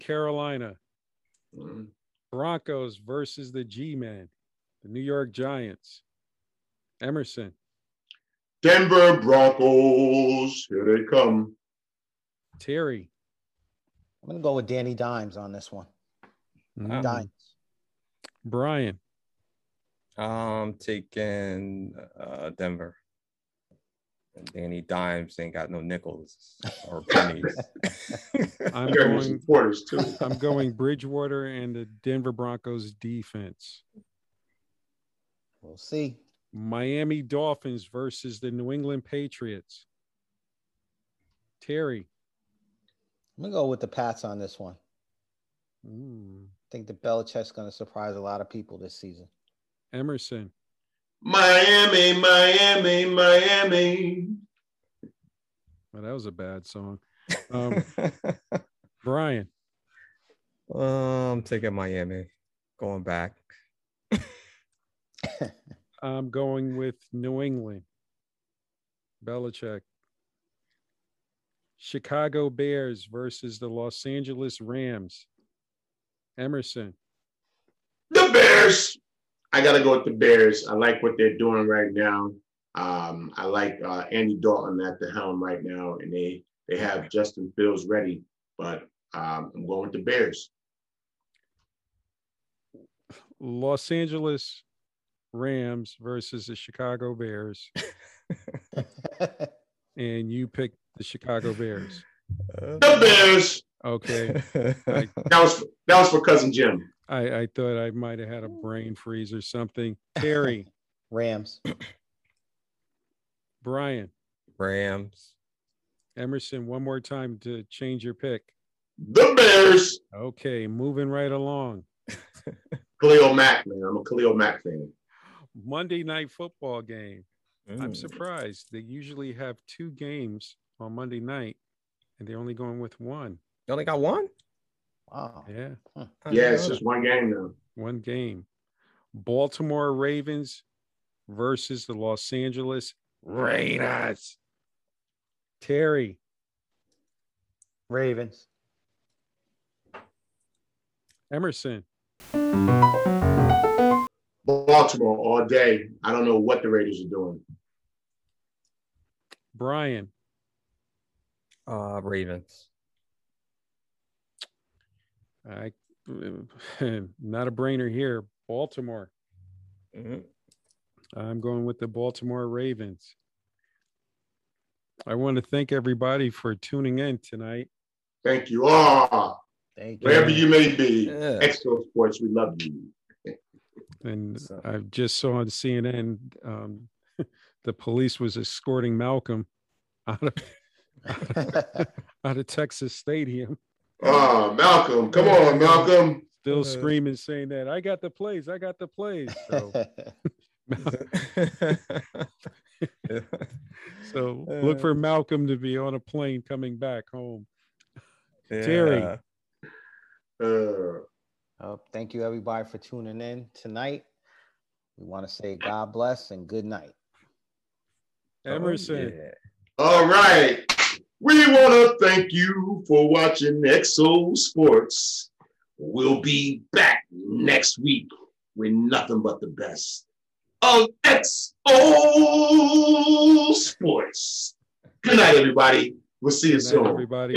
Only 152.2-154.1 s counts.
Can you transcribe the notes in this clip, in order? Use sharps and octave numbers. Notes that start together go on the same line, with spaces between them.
D4
G2
B2
B5
C5
F#3
F#1
E1
F#5
A4
B3
C6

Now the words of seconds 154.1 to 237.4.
Baltimore all day. I don't know what the Raiders are doing. Brian. Uh, Ravens. I not a brainer here. Baltimore. Mhm. I'm going with the Baltimore Ravens. I want to thank everybody for tuning in tonight. Thank you all. Thank you. Wherever you may be. Yeah. XO Sports, we love you. And So- I just saw on CNN um, the police was escorting Malcolm out of, out of Texas Stadium, Oh, Malcolm. Come on, Malcolm. still Uh. screaming, saying that I got the plays, I got the plays. So, so look for Malcolm to be on a plane coming back home. Terry. Yeah. Uh, Oh, thank you, everybody, for tuning in tonight. We want to say God bless and good night. Emerson. Yeah. all right. We want to thank you for watching XO Sports. We'll be back next week with nothing but the best of XO Sports. Good night, everybody. We'll see you Good night, soon. everybody.